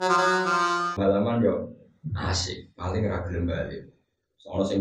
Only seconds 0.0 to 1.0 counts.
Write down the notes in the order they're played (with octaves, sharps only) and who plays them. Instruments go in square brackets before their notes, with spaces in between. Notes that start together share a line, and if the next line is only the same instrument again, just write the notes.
[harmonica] F#3
F3
F#3
F3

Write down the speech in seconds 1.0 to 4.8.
halaman yo asik paling ragil balik. Soalnya sing